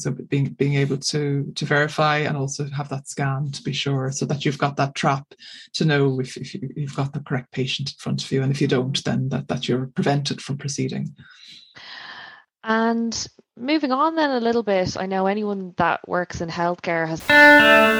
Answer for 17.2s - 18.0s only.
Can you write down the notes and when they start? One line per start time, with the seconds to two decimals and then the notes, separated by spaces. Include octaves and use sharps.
17.30 D4
17.59 A3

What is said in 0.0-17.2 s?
So being being able to to verify and also have that scan to be sure, so that you've got that trap to know if, if you've got the correct patient in front of you, and if you don't, then that that you're prevented from proceeding. And moving on then a little bit, I know anyone that works in healthcare has